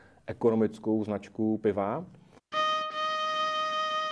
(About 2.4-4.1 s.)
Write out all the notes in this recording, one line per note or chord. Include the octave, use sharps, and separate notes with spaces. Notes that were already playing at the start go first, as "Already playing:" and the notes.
D#5
D#5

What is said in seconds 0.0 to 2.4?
ekonomickou značku piva.